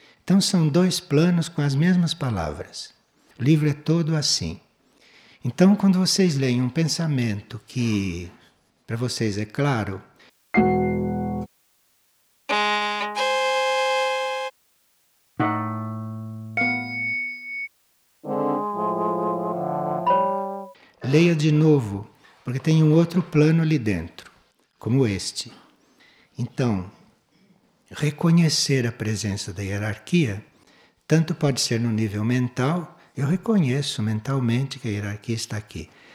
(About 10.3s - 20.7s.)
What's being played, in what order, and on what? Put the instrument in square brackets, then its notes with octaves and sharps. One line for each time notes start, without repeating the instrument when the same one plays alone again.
[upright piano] E1 F#4 F#5 C7
[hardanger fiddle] G#3
C5 G#5
[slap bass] A2 [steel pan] D#4 F#5
[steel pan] B3 F5 [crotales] C#7
[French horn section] D3 D#3 C4 [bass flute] G#3
[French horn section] A2 F3
[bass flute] D3
[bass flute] G3 [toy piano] C#5 B5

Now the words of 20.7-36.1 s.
leia de novo porque tem um outro plano ali dentro, como este. Então, reconhecer a presença da hierarquia, tanto pode ser no nível mental, eu reconheço mentalmente que a hierarquia está aqui,